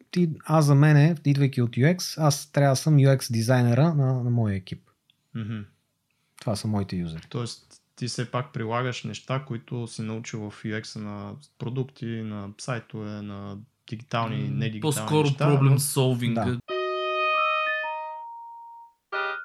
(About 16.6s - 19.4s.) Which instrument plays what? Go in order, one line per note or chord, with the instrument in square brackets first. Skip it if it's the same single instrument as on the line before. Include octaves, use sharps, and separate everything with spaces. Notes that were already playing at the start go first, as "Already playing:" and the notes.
[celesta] F#4 [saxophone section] D#5
[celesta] D6 E6
A6
A#5
[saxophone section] C#3 G4 D#5 [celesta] F6 F#6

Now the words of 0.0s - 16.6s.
Ти, аз за мене, идвайки от UX, аз трябва да съм UX дизайнера на, на моя екип. Мгм. Това са моите юзери. Тоест, ти все пак прилагаш неща, които си научил в UX на продукти, на сайтове, на дигитални и недигитални По-скоро неща. проблем солвинга, Да.